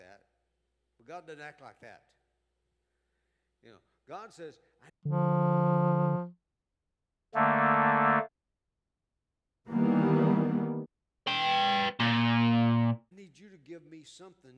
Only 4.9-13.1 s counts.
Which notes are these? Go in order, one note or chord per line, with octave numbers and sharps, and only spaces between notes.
D3 F3
D3 A3 A#3
D#3 E3 G3 A#3 B3
B4 G5
A#2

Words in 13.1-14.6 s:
need you to give me something